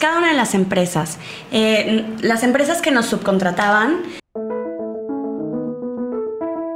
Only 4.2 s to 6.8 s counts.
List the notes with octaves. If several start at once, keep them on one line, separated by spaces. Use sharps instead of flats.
A3
B4
E4
A3
A3
C#4
A3
D#3
B3
B3
B3
B3
A4
A4
E4
E4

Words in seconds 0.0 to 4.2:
Cada una de las empresas. Eh, las empresas que nos subcontrataban